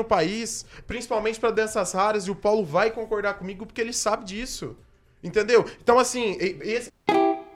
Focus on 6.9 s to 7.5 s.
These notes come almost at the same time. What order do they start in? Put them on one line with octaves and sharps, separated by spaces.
G#4 E4 G4